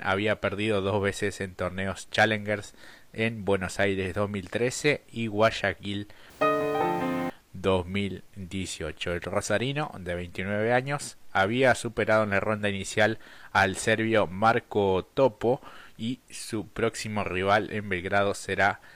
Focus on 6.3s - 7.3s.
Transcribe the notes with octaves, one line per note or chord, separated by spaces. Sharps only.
D3 D#5 D#6
D3
G5
F3 A4 A5
C4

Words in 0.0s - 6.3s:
había perdido dos veces en torneos Challengers en Buenos Aires 2013 y Guayaquil